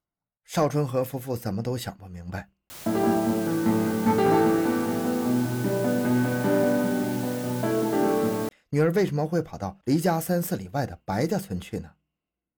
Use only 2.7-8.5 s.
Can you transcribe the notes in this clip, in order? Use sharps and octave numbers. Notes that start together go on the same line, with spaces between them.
A2 E4
G4
A2 E4
A2
E3
A2
A2
A2 A4
G4
E3
E4 A4
A2
B3
A2
B3
B2
B2
G3
B3
B2
B3
G3 D4
B3
G3
B2
B3
B2
A3 E4
A3
D4 G4
A3
A2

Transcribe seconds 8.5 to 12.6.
女儿为什么会跑到离家三四里外的白家村去呢？